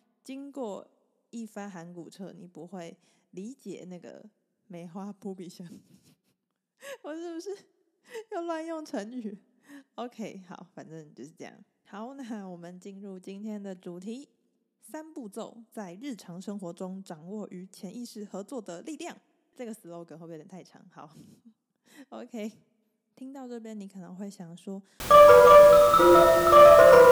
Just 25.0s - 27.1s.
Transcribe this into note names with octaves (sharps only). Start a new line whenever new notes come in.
D5 D6
B4 B5
D5 D6
E6
E6
F4 C5
E5 E6
E6
D5 D6
E5 E6
C5 C6
B4 B5